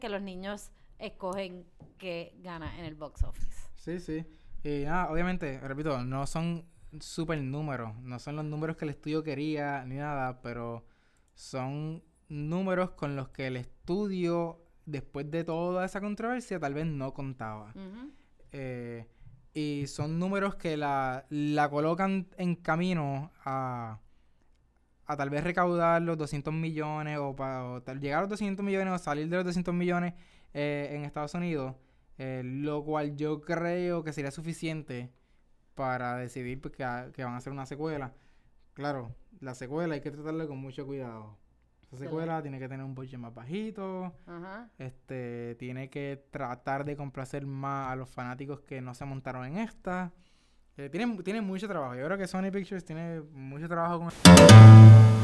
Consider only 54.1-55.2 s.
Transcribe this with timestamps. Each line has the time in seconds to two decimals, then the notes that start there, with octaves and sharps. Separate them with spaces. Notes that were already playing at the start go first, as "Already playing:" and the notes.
54.25 F2
54.37 E2
54.49 A2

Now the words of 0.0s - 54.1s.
que los niños escogen qué gana en el box office. Sí, sí. Y nada, obviamente, repito, no son super números, no son los números que el estudio quería ni nada, pero son números con los que el estudio, después de toda esa controversia, tal vez no contaba. Eh, y son números que la, la colocan en camino a, a tal vez recaudar los 200 millones o, pa- o tal- llegar a los 200 millones o salir de los 200 millones eh, en Estados Unidos, eh, lo cual yo creo que sería suficiente para decidir pues, que, a- que van a hacer una secuela. Claro, la secuela hay que tratarla con mucho cuidado. Esa Sí. secuela tiene que tener un budget más bajito, Ajá. este, tiene que tratar de complacer más a los fanáticos que no se montaron en esta. Eh, tiene, tiene mucho trabajo. Yo creo que Sony Pictures tiene mucho trabajo con